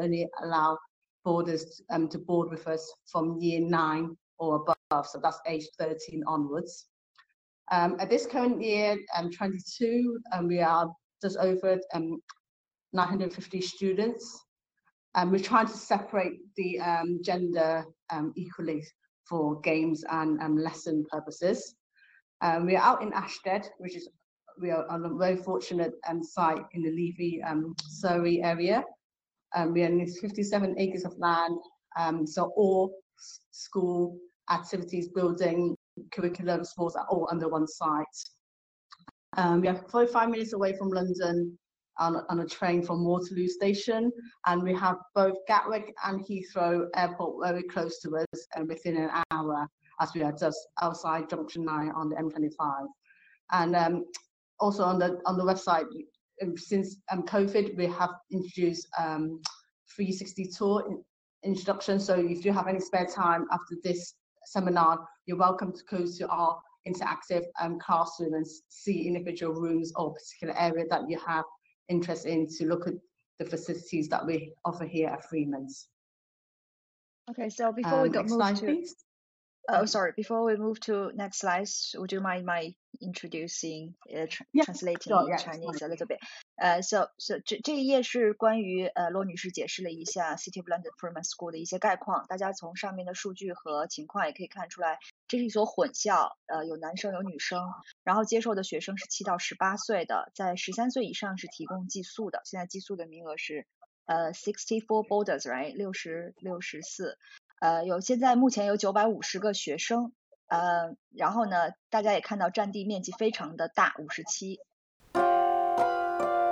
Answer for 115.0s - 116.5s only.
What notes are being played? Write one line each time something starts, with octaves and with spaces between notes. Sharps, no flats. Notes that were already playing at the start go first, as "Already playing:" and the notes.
F4 G4 C#5 F#5
B4 F5 B5
D5 F5